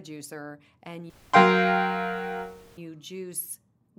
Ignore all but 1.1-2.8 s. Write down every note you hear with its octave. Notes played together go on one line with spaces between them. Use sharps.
F#3 A#4 F5 G5 C6